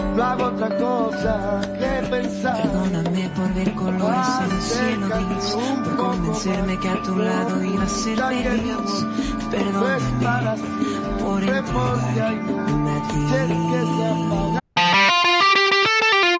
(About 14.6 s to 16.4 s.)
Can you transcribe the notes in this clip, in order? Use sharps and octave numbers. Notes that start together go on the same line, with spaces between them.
F3
G3
F4
F4
G4
G4
G4
A4
A4
G4
F4